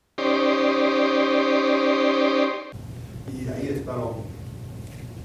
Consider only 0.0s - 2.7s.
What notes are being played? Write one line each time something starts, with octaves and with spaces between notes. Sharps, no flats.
C#4 D#4 G4 C5 D5